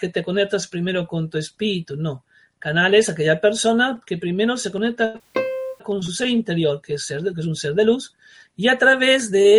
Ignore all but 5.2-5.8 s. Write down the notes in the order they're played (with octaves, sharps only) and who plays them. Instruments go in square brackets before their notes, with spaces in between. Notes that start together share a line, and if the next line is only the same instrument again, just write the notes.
[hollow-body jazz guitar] C5